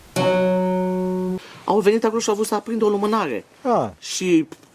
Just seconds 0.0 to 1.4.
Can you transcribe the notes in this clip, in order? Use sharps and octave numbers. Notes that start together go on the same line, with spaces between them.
F#3